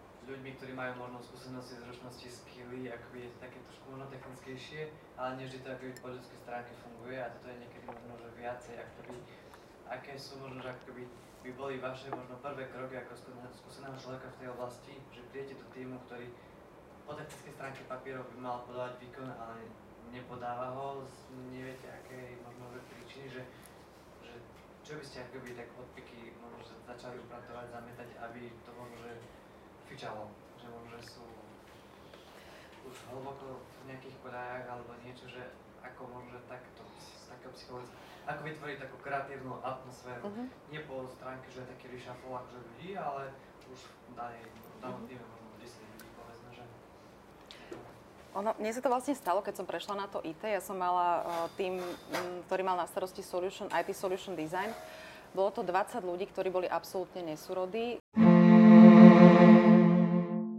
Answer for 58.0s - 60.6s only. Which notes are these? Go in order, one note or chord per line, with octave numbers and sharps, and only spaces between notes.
F3 A3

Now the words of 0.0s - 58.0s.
ľuďmi, ktorí majú možno skúsenosti, zručnosti, skilly, akoby je to také trošku možno technickejšie, ale nie vždy to akoby po ľudskej stránke funguje a toto je niekedy možno, že viacej, akoby, aké sú možno, že akoby by boli vaše možno prvé kroky ako skúseného človeka v tej oblasti, že príjete do týmu, ktorý po technickej stránke papierov by mal podávať výkon, ale nepodáva ho, neviete aké možno že príčiny, že, že čo by ste akoby tak odpiky možno, začali upratovať, zametať, aby to možno, že fičalo, že možno sú už hlboko v nejakých koľajách alebo niečo, že ako môže takto, takého psychologického, ako vytvoriť takú kreatívnu atmosféru. Uh-huh. Nie po stránke, že je taký reshuffle akože ľudí, ale už danej, danom týme možno 10 ľudí, povedzme, že ono, mne sa to vlastne stalo, keď som prešla na to IT. Ja som mala uh, tým, um, ktorý mal na starosti solution, IT Solution Design. Bolo to 20 ľudí, ktorí boli absolútne nesúrodí.